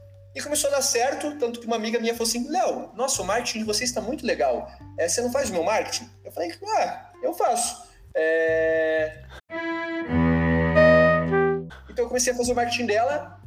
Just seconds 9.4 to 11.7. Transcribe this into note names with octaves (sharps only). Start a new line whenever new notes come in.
E4
E2 B3
D#5
G4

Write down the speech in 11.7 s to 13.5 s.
Então eu comecei a fazer o marketing dela.